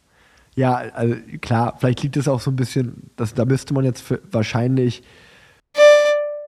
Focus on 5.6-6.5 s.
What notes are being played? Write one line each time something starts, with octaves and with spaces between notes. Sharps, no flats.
D5